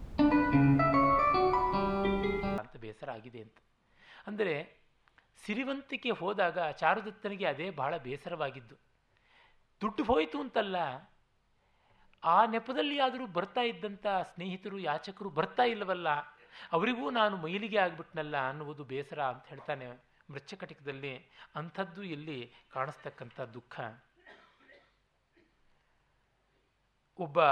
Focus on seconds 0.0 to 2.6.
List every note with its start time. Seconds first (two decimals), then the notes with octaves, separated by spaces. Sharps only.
0.19 D4
0.32 B4
0.53 C#3
0.79 E5
0.94 C#5
1.19 D5
1.34 F#4
1.53 B5
1.73 G3
2.05 G4
2.24 G#4
2.43 G3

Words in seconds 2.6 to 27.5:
ಅಂತ ಬೇಸರ ಆಗಿದೆ ಅಂತ. ಅಂದರೆ ಸಿರಿವಂತಿಕೆ ಹೋದಾಗ ಚಾರುದತ್ತನಿಗೆ ಅದೇ ಬಹಳ ಬೇಸರವಾಗಿದ್ದು. ದುಡ್ಡು ಹೋಯಿತು ಅಂತಲ್ಲ ಆ ನೆಪದಲ್ಲಿ ಆದರೂ ಬರ್ತಾ ಇದ್ದಂಥ ಸ್ನೇಹಿತರು, ಯಾಚಕರು ಬರ್ತಾ ಇಲ್ಲವಲ್ಲ? ಅವರಿಗೂ ನಾನು ಮೈಲಿಗೆ ಆಗಿಬಿಟ್ನಲ್ಲ ಅನ್ನುವುದು ಬೇಸರ ಅಂತ ಹೇಳ್ತಾನೆ ಮೃಚ್ಛಕಟಿಕದಲ್ಲಿ. ಅಂಥದ್ದು ಇಲ್ಲಿ ಕಾಣಿಸ್ತಕ್ಕಂಥ ದುಃಖ. ಒಬ್ಬ